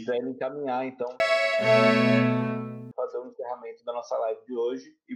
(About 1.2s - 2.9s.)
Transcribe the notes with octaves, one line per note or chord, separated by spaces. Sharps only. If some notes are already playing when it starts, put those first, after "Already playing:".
Already playing: C#5 E5
B2 A3 C#5 E5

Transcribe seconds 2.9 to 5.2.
fazer o encerramento da nossa live de hoje e